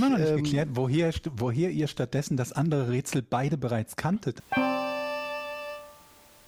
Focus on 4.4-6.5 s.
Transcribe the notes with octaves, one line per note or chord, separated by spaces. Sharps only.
C4 D5 G5 A5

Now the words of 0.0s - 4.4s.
immer noch nicht ähm, geklärt, woher, woher ihr stattdessen das andere Rätsel beide bereits kanntet.